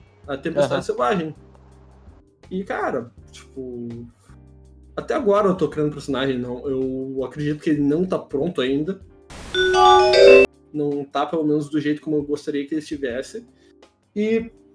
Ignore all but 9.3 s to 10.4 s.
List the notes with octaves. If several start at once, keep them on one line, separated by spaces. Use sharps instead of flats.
F#4
E5 F#5 G#5 D6
F#4
D#5
G4 B4 C#5 D5 E5
C4